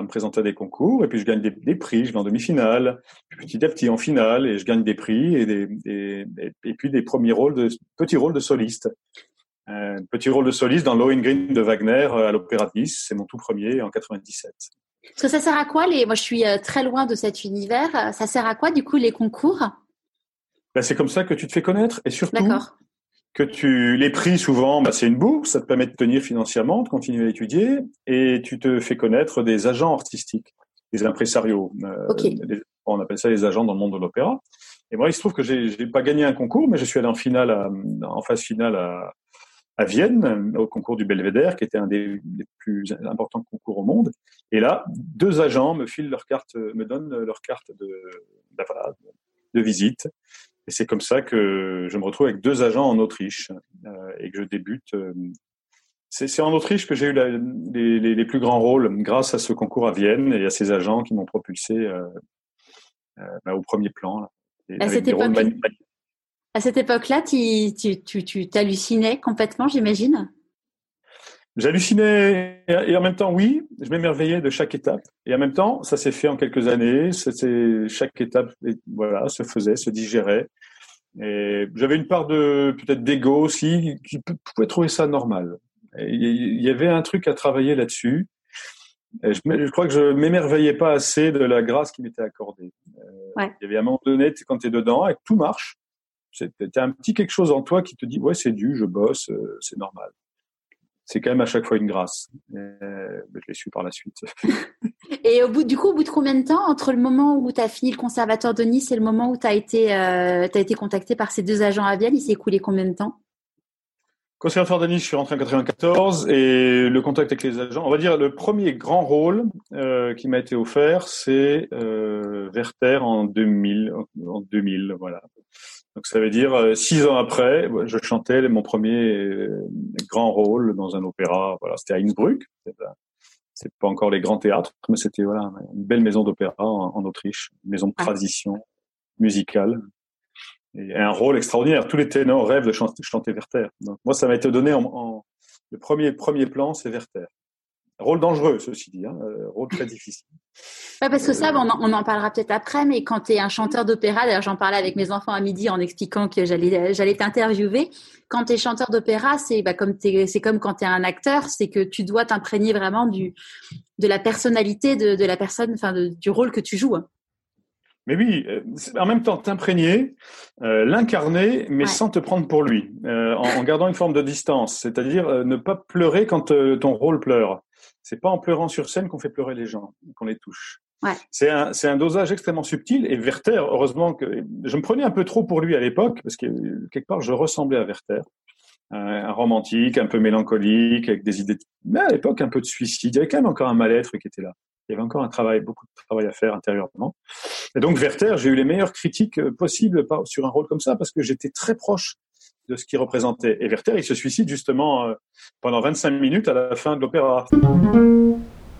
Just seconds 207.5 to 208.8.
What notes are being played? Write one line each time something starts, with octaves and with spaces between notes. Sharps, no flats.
D4
C#3
F3
G#3
A#3